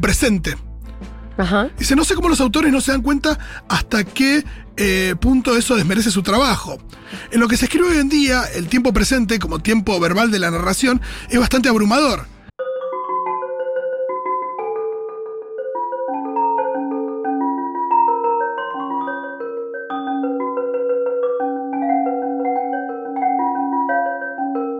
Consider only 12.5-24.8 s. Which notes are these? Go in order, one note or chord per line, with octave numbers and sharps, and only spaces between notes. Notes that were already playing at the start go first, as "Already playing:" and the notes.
C5 D#6
C5
D6
F#4
C#6
F#4
F#4 A5
C5
C5
C5
C5
F#4
F#4
F#4
A4 G#5
A4
A4
A4
A4
A4
C5
F4
C5
C#4
A5
A4
A#5
A4
C5 A5
C#4
A4
A4
C#4
F4
F4
F4
F4 A#5
A#4
A#4 A#5
C#5
C#5 C6
C6
C#4
C#6
F4
D#6
C#5
C#5
A#4
A#4
C#5
C#4 D#6
C#4
B4
F#4
B4
B4
B4
B4
B4 D6
C#4
C#4
C#4 G#5
F5
C#4 F#5
B4
C#4
B4
F#5
C#4 G5
C#5
A#4
C#4
G5
C#4 F#5
F4
C#4
F4
C#5 F5
C#5
C#5
C#4
A#4